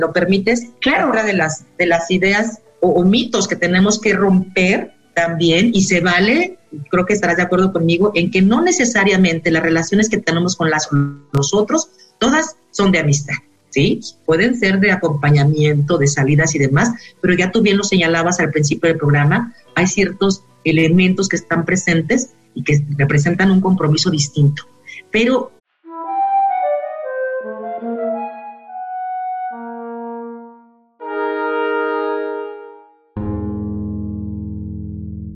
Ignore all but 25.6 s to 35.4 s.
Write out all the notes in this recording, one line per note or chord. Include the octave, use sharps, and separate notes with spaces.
E4
G5
F#5
D5
D#5
C5
A3
F5
A#3
E5
G#5
F#5
A#3
D#4 G#4 A#4
E1 G#2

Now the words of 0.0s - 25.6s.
lo permites, claro. otra de las, de las ideas o, mitos que tenemos que romper también, y se vale, creo que estarás de acuerdo conmigo, en que no necesariamente las relaciones que tenemos con las, los otros, todas son de amistad. ¿sí? Pueden ser de acompañamiento, de salidas y demás, pero ya tú bien lo señalabas al principio del programa, hay ciertos elementos que están presentes y que representan un compromiso distinto. Pero